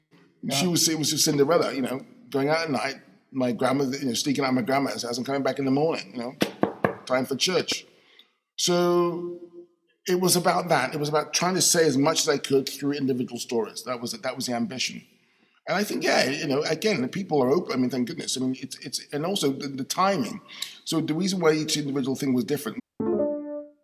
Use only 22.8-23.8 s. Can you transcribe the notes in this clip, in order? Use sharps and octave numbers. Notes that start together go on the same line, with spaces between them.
A3
F4
G#3
D4